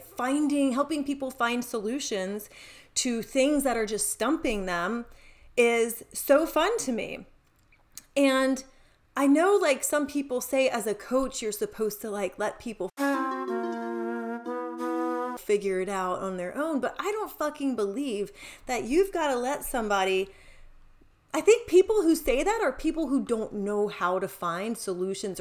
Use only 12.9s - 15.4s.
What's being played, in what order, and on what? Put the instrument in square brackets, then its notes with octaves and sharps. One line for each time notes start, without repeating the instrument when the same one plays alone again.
[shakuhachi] C#4
[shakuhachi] C4 [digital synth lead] E4
[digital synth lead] F#4
[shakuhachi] A#3 [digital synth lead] F#4
[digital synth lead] F4
E4
F4
[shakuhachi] B3 [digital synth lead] E4
[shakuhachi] B3